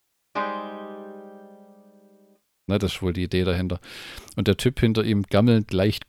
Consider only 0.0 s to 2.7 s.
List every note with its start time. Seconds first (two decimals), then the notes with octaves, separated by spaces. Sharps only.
0.35 G3 G#3 D#4 G4 C5 D#5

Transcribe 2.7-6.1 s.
ne? Das ist wohl die Idee dahinter. Und der Typ hinter ihm gammelt leicht